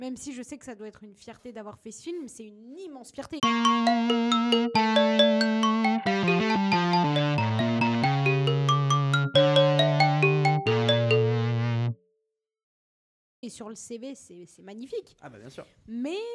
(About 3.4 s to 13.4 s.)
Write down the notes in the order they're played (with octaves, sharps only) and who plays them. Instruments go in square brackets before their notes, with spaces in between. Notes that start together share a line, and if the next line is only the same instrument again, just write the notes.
[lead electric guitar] A#3 [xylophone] C#6
[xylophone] C#6
F5
A#4
E6
A#4
[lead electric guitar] A3 [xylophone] A5
[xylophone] D5
D5
G6
C#6
G5
[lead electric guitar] G3 [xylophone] F5
[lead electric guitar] F3 [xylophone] G4
[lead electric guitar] A3
[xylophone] A5
[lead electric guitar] G3
[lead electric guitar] F3 [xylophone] A5
[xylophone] A5
[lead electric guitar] D3
[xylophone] D5
[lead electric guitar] A2 [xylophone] A#5
[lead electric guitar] A#2 [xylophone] E5
[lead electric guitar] A#2 [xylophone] A#5
[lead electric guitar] C#3 [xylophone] G5
[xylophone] G4
A#4
D6
D6
F6
[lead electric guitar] D3 [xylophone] C#5
[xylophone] C#5
E5
G5
G4
G5
[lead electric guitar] A#2 [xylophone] A4
[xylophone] D5
A4